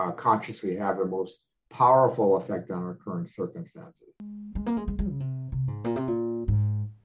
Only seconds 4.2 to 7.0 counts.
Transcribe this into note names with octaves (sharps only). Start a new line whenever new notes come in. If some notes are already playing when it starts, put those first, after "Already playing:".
Already playing: G#3
G#3
A#3
G#3
G#3
G#3
C#3
C3
C3
G#2
A#2
C3
A#2
G#2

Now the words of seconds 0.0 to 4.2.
consciously have the most powerful effect on our current circumstances.